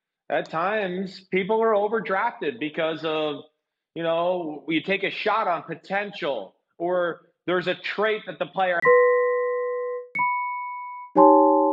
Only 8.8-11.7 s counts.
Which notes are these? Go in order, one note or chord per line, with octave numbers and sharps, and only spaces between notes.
B4 C6 A#6 B6
B5 C#7
D#4 G4 C#5 G#5 A5 C6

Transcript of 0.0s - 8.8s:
at times people are overdrafted because of you know you take a shot on potential or there's a trait that the player